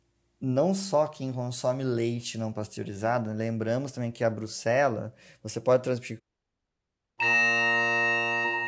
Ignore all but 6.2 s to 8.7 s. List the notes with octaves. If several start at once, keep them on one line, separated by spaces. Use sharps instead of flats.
A#2 A#5 A#6 E7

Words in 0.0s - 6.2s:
Não só quem consome leite não pasteurizado, lembramos também que a brucela você pode transmitir